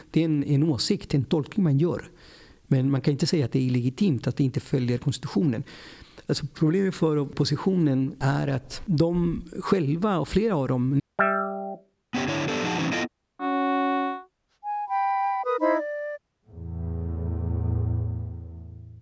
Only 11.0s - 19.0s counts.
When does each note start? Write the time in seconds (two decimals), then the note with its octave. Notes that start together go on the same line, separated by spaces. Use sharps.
11.19 G3 E5
12.14 B3 C#4 G4 C#5
12.28 D3 E4 C#5
12.48 B3 D4 G4 A4 C5
12.64 F3 D#4 F#4 G#4 A5
12.78 E3 F#3 C4 C#4 D#4
12.92 B3 E4 F4 A4 D#5 G5
13.40 C#4 F#4
14.63 G#5
14.88 G5 B5
15.46 A#4 B4 D#6
15.60 D#4 E4 C5 B5
15.78 D5
16.47 E2 A2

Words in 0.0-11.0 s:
det är en, en åsikt, en tolkning man gör. Men man kan inte säga att det är illegitimt att det inte följer konstitutionen. Alltså problemet för oppositionen är att de själva, och flera av dem